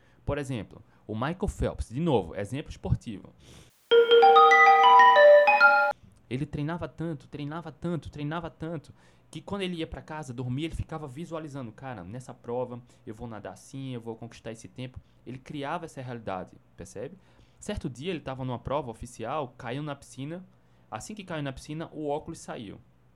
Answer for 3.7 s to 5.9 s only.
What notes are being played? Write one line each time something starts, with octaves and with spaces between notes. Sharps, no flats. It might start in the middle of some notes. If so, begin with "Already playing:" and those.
A#4
A#4
G5
D#6
B6
G5
B5
A#6
D5
G#5
F6